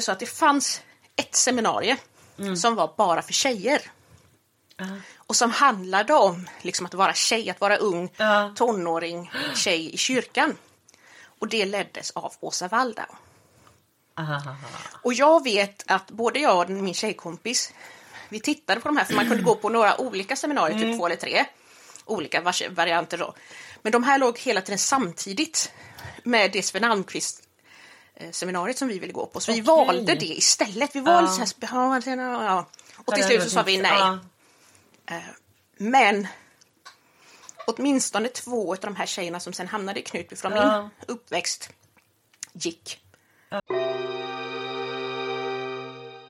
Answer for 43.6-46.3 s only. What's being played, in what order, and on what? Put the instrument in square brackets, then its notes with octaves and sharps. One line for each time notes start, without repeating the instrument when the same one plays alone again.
[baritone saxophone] C3 [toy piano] F#4 E5 [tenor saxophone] G4 [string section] A#4 G5 D#6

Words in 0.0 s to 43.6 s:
det så att det fanns ett seminarium Mm. som var bara för tjejer. Ja. Och som handlade om liksom, att vara tjej, att vara ung, Ja. tonåring, tjej i kyrkan. Och det leddes av Åsa Waldau. Aha. Och jag vet att både jag och min tjejkompis, vi tittade på de här för man kunde gå på några olika seminarier, typ två eller tre. Olika varianter då. Men de här låg hela tiden samtidigt med det Sven Almqvist seminariet som vi ville gå på. Så vi Okej. valde det istället. Vi var lite så här, sp- ja. Och till slut så sa vi nej. Ja. Men åtminstone två av de här tjejerna som sen hamnade i Knutby från min uppväxt gick